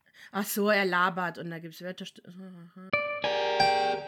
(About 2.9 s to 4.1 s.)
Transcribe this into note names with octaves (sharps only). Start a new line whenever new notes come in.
D5
G4 G#4 A#4 D5 G#5
G5